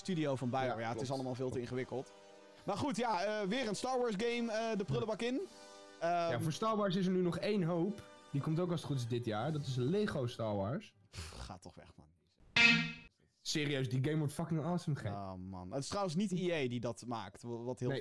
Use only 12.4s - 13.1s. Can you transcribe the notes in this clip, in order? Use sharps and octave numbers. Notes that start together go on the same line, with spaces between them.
A#3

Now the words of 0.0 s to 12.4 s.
studio van BioWare. Ja, het is allemaal veel te ingewikkeld. Maar goed, ja, eh, weer een Star Wars game, eh, de prullenbak in. Ehm, ja, voor Star Wars is er nu nog één hoop. Die komt ook als het goed is dit jaar. Dat is Lego Star Wars. pff, Ga toch weg, man.